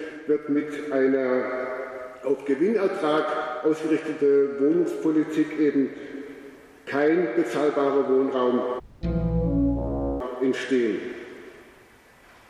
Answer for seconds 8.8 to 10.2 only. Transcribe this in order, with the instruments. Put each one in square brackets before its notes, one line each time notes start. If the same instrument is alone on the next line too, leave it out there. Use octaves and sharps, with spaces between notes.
[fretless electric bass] A#1 F3 [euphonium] E3
[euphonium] C#4
C#2